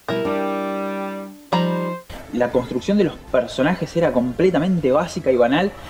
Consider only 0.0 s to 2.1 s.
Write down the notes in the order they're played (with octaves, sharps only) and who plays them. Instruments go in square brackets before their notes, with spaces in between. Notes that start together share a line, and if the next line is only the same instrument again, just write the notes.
[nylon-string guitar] B2 G3 B4 [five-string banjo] E4 A#4
[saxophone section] G3 [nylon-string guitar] D4
[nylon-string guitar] F3 D#4 [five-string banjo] G3 A#5 B5 [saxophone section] C5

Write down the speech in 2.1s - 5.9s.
la construcción de los personajes era completamente básica y banal,